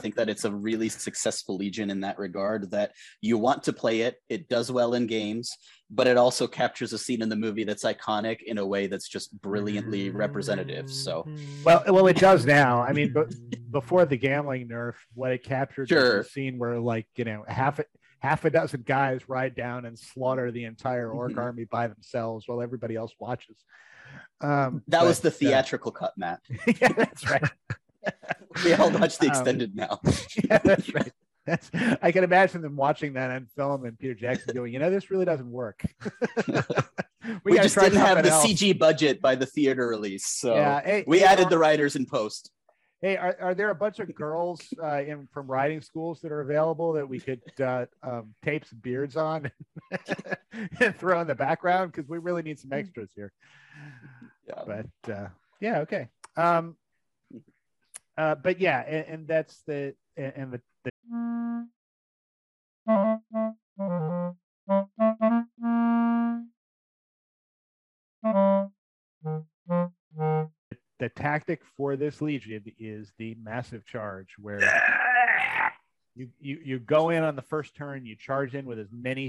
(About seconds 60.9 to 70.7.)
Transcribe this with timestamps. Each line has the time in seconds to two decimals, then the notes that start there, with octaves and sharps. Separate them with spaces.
61.06 A#3
62.88 A3
62.96 G3
63.03 A3
63.33 A3
63.79 G3
63.88 F3
63.99 D#3
64.09 F3
64.70 G3
65.00 A3
65.22 A3
65.30 A#3
65.60 A#3
68.24 A3
68.33 G3
69.24 D#3
69.68 F3
70.13 D#3